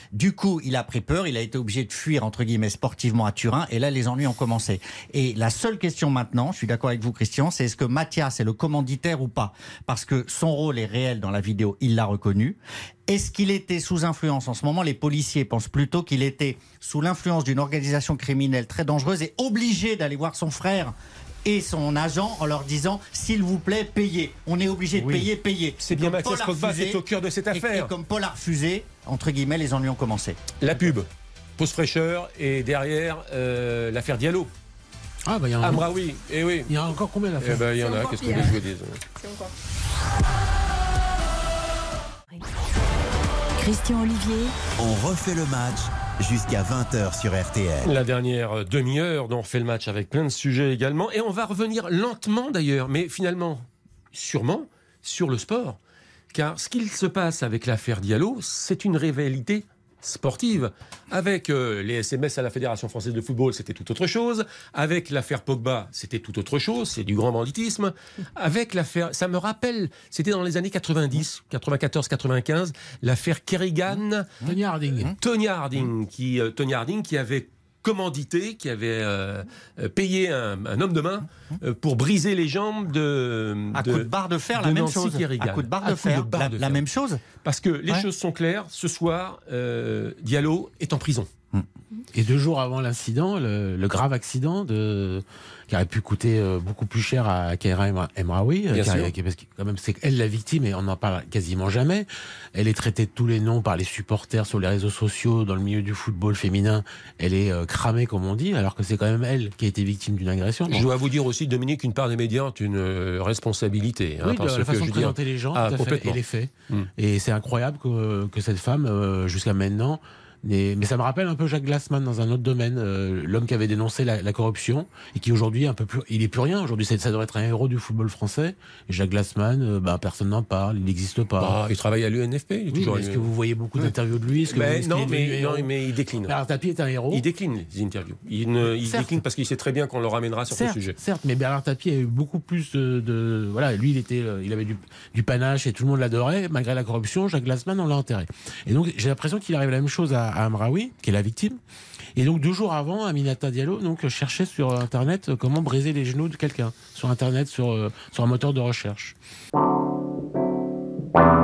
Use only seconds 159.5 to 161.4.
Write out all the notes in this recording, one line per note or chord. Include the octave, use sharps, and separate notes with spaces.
D3 F#3 C4 E4
D3 F#3 C4 E4
E2 C3 E3 B3 D4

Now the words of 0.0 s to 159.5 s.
Du coup, il a pris peur. Il a été obligé de fuir entre guillemets sportivement à Turin. Et là, les ennuis ont commencé. Et la seule question maintenant, je suis d'accord avec vous, Christian, c'est est-ce que Mathias est le commanditaire ou pas? Parce que son rôle est réel dans la vidéo. Il l'a reconnu. Est-ce qu'il était sous influence En ce moment, les policiers pensent plutôt qu'il était sous l'influence d'une organisation criminelle très dangereuse et obligé d'aller voir son frère et son agent en leur disant s'il vous plaît payez on est obligé de Oui. payer payer C'est bien Mathias Paul a Pogba, refusé, c'est au cœur de cette et- affaire. et comme Paul a refusé entre guillemets les ennuis ont commencé La pub, pause fraîcheur, et derrière euh, l'affaire Diallo. Ah, bah, il y, en a- Amraoui, et oui. il y en a encore combien Eh d'affaires ben, il y en a, qu'est-ce que vous voulez Christian Olivier, On refait le match jusqu'à 20h sur RTL. La dernière demi-heure dont on fait le match avec plein de sujets également. Et on va revenir lentement d'ailleurs, mais finalement, sûrement, sur le sport. Car ce qu'il se passe avec l'affaire Diallo, c'est une rivalité sportive. Avec euh, les SMS à la Fédération française de football, c'était tout autre chose. Avec l'affaire Pogba, c'était tout autre chose. C'est du grand banditisme. Avec l'affaire, ça me rappelle, c'était dans les années 90, 94, 95, l'affaire Kerrigan. Tony Harding. Tony Harding, qui, euh, Tony Harding qui avait commandité, qui avait euh, euh, payé un, un homme de main euh, pour briser les jambes de, à de- coup de barre de fer de la même Nancy chose Kerrigan. à coup de barre de fer barre la, de la fer. même chose Parce que les Ouais. choses sont claires. Ce soir, euh, Diallo est en prison. Et deux jours avant l'incident, le, le grave accident de, qui aurait pu coûter euh, beaucoup plus cher à Kaira Emra- Emraoui, euh, parce que quand même c'est elle la victime et on n'en parle quasiment jamais. Elle est traitée de tous les noms par les supporters sur les réseaux sociaux, dans le milieu du football féminin. Elle est euh, cramée comme on dit, alors que c'est quand même elle qui a été victime d'une agression. Je dois vous dire aussi, Dominique, qu'une part des médias ont une responsabilité. hein, Oui, de la que façon je de présenter les gens, Ah, et les faits. Mm. Et c'est incroyable que, que cette femme, jusqu'à maintenant, mais ça me rappelle un peu Jacques Glassman dans un autre domaine, euh, l'homme qui avait dénoncé la, la corruption et qui aujourd'hui un peu plus, il est plus rien. Aujourd'hui, ça devrait être un héros du football français. Et Jacques Glassman, euh, bah, personne n'en parle, il n'existe pas. Bah, il travaille à l'UNFP. Oui, toujours Est-ce que vous voyez beaucoup d'interviews de lui? Que Ben, vous- non, mais, non, mais il décline. Bernard Tapie est un héros. Il décline les interviews. Il, ne- il décline parce qu'il sait très bien qu'on le ramènera sur certes, ce sujet. certes, mais Bernard Tapie a eu beaucoup plus de, de- voilà, lui il était, euh, il avait du, du panache et tout le monde l'adorait malgré la corruption. Jacques Glassman on l'a enterré. Et donc j'ai l'impression qu'il arrive la même chose à, à Amraoui, qui est la victime. Et donc deux jours avant, Aminata Diallo donc cherchait sur internet euh, comment briser les genoux de quelqu'un sur internet sur euh, sur un moteur de recherche.